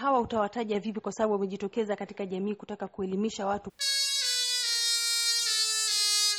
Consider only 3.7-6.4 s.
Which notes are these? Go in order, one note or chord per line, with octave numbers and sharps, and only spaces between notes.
C#5
B4
A#4
A4
G#4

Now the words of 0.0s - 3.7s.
hawa utawataja vipi? Kwa sababu wamejitokeza katika jamii kutaka kuelimisha watu